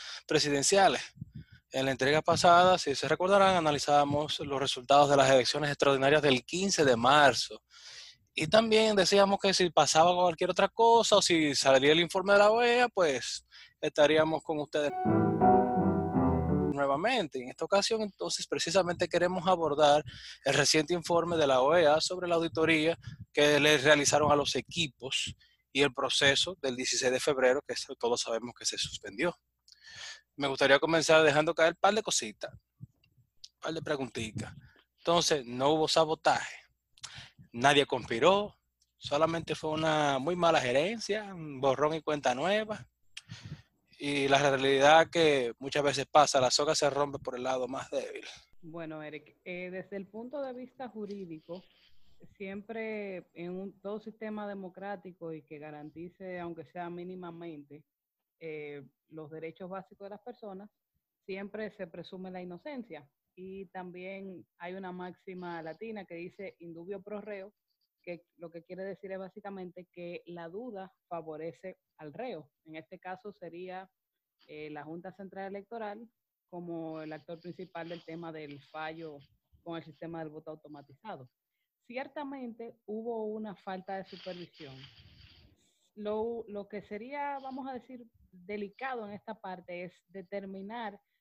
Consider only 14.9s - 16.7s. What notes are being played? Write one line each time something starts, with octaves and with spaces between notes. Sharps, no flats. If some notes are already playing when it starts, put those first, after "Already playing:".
Already playing: F#4 F#5
A2 E3 G3
C2 B2 G3 F#4 F#5
F#2 E3 G3
E2 C3 G3
D3 F#3